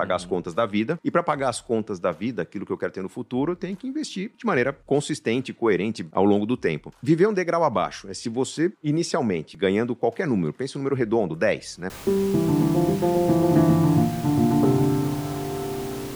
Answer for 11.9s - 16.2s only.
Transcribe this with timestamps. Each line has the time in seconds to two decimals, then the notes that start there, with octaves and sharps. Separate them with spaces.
12.07 G3
12.34 E3
12.48 D3
12.61 E3
12.75 F3
12.88 G3
13.02 F3
13.15 F3
13.28 E3
13.42 F3
13.51 D3
13.56 E3
13.69 E3
13.83 D3
13.96 A#2
14.24 D3
14.37 A#2
14.51 D3
14.63 C3
14.77 D3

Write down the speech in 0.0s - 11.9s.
pagar uhum. as contas da vida. E para pagar as contas da vida, aquilo que eu quero ter no futuro, eu tenho que investir de maneira consistente, coerente ao longo do tempo. Viver um degrau abaixo é se você, inicialmente, ganhando qualquer número, pense um número redondo, 10, né?